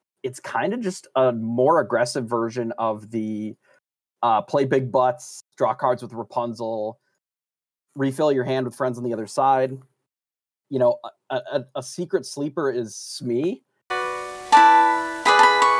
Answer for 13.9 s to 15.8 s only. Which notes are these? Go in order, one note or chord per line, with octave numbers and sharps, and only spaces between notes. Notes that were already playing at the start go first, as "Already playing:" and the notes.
Already playing: F#4 B4 D5
E4 B4 D5 A5
E4 G#4 B4 D5 B5
A5
B5
C#6